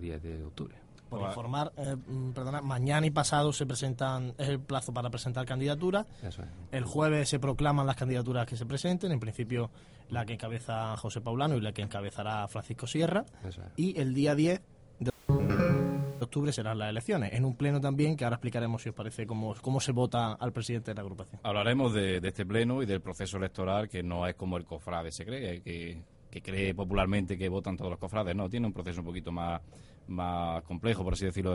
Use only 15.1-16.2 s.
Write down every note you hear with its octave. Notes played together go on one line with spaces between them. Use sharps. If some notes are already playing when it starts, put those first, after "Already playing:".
C#3
G2
G2
F3
C#3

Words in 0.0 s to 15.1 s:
10 de octubre por informar, eh, mm, perdona, mañana y pasado se presentan, es el plazo para presentar candidaturas. El jueves se proclaman las candidaturas que se presenten, en principio la que encabeza José Paulano y la que encabezará Francisco Sierra. Y el día 10 de